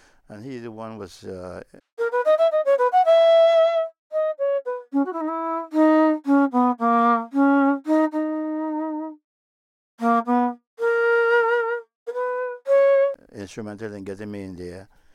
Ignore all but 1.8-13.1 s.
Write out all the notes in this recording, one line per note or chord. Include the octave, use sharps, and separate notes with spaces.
A#4
B4
D#5
E5
D#5
C#5
B4
F#5
E5
D#5
C#5
B4
C#4
F#4
E4
D#4
E4
D#4
C#4
B3
A#3
C#4
D#4
D#4
A#3
B3
A#4
A#4
B4
C#5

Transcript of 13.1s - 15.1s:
instrumental in getting me in there